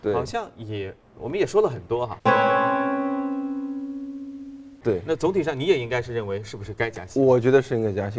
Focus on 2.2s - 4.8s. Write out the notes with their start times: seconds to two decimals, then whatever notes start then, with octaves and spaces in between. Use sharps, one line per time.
2.25 C4 C#4 B4 C#5